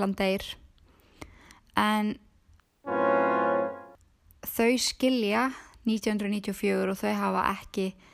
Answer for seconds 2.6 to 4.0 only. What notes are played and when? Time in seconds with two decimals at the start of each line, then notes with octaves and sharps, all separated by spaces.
2.87 F#2 A2 C4 C#4 F4 B4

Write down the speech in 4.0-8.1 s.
þau skilja 1994 og þau hafa ekki